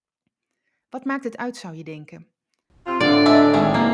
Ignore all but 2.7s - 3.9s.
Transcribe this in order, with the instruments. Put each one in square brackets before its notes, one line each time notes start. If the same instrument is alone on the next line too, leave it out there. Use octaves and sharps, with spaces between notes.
[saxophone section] C3 C4 F4
[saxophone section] A2 [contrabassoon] D3 [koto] D5
[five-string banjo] G#3 D4 E5
[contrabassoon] G#1 [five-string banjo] G3 A3 G#4
[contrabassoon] F#1 [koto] A#3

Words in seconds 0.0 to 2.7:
Wat maakt het uit, zou je denken?